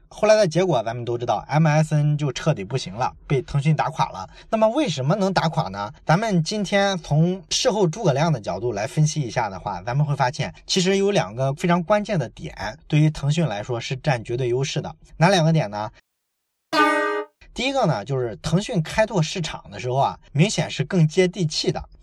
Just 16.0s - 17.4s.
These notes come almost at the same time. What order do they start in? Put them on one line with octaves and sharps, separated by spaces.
D#4 D4 G#4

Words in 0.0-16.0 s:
后来的结果咱们都知道，MSN 就彻底不行了，被腾讯打垮了。那么为什么能打垮呢？咱们今天从事后诸葛亮的角度来分析一下的话，咱们会发现，其实有两个非常关键的点，对于腾讯来说是占绝对优势的。哪两个点呢？